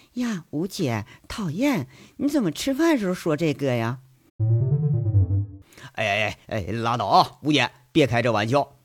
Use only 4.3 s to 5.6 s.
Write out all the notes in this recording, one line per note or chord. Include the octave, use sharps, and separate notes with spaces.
A2
A#2
C3
D3
D3
A#2
A2
G2
F2
G2